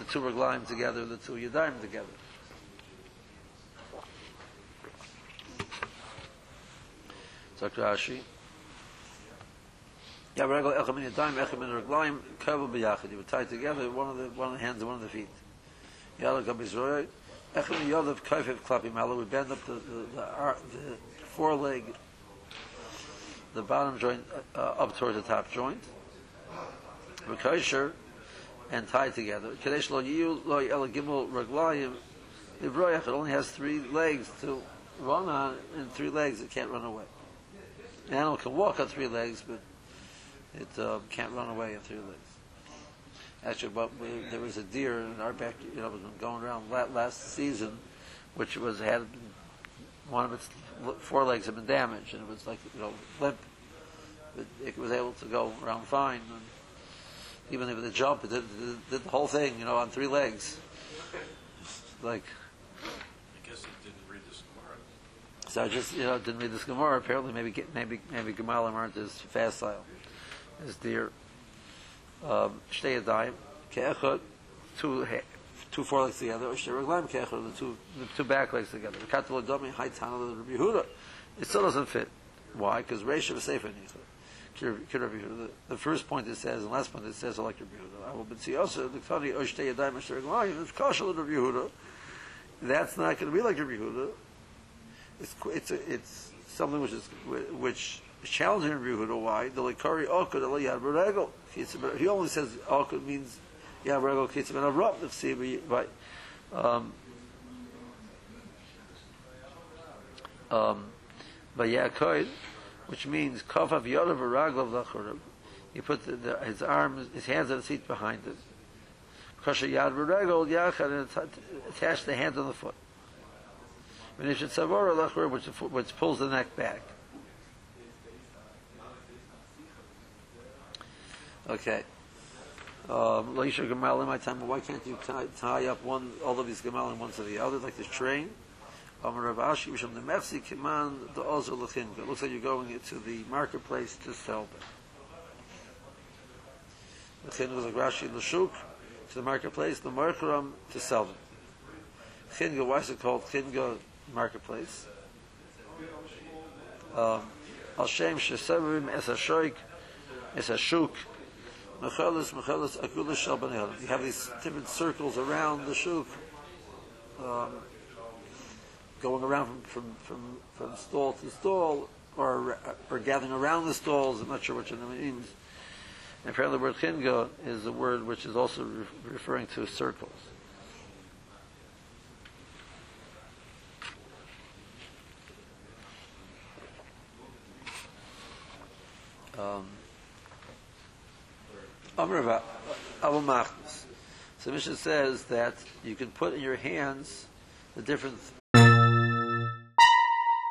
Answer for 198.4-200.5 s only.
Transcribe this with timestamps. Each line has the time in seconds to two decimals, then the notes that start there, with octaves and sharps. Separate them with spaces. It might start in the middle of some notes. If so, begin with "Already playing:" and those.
198.54 A#2 E6 A6
199.78 A#5 B5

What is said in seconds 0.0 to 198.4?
the two Raglaim together, the two Yadayim together. Dr. Rashi. Yeah, regel echem in yadayim, echem in raglayim, kavel b'yachid. You would tie together one of the one of the hands and one of the feet. Yada gabizroy, echem in yodav kaifev klapi malo. We bend up the the, the, the foreleg, the bottom joint uh, up towards the top joint. V'kaisher, and tie together. Kadesh lo yiyu lo el gimel raglayim. The broyach it only has three legs to run on, and three legs it can't run away. The animal can walk on three legs, but it uh, can't run away in three legs. Actually, but we, there was a deer in our back, you know, was going around last season, which was had one of its forelegs had been damaged, and it was like you know limp. But it was able to go around fine, and even if it jump, it did, did, did the whole thing, you know, on three legs. Like I guess it didn't read this Gemara. so, I just you know didn't read this Gemara. Apparently, maybe maybe maybe Gemalim aren't as facile as deer. Um, shtei Yadayim, Ke'echad, two two forelegs together, or Shtei Raglayim Ke'echad, the two the two back legs together. The Katel Adami, High Tana, Rabbi Yehuda. It still doesn't fit. Why? Because Reish of a Sefer Nichah. The, the first point it says, and last point it says, I like Rabbi Yehuda. I will see also the Kfari Oshtei Yadayim Shtei Raglayim. It's kosher Rabbi Yehuda. That's not going to be like Rabbi Yehuda. It's it's it's something which is which is challenging Rabbi Yehuda. Why? The Likari Okud Ela Yad Regel. He only says Okud means Yad Regel Kitzim and Avram. See, but um, um, but Yaakov, which means Kofav Yodav Raglav Lachurav. He put the, the, his arms, his hands on the seat behind him. Kasha yad v'regel yachad and att- attach the hand on the foot. V'nishat savora lachur, which, the foot- which pulls the neck back. Okay. Um, Leisha Gamal in my time, why can't you tie, tie up one, all of these Gamal in one to the other, like this train? Um, Rav Ashi, Misham the Mechsi, Kiman, the Ozer Lechinga. It looks like you're going to the marketplace to sell them. Lechinga is like Rashi Lashuk, to the marketplace, the Merkaram to sell them. Chinga, why is it called Chinga Marketplace? Um, Al Shem Sheseverim Es HaShoik, Es HaShuk, Mechelis, Mechelis, Akulis Shal Bnei Adam. You have these different circles around the shuk, um, going around from, from, from, from stall to stall, or, or gathering around the stalls. I'm not sure what it means. And apparently, the word chinga is a word which is also re- referring to circles. Um, Amr Rav- Abu Machnus. So Mishnah says that you can put in your hands the different